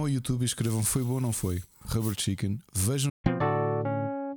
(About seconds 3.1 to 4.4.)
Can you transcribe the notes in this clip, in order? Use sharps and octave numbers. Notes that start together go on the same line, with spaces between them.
B2 F3 C4
A2 D3 F#4 A4 D5
C#4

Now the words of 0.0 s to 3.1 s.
ao YouTube e escrevam Foi bom ou não foi? Rubber Chicken. Vejam